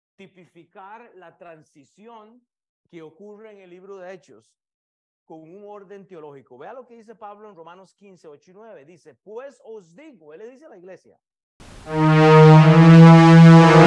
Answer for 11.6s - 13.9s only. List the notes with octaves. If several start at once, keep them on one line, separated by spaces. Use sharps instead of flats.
D#3
E3
D#3 F3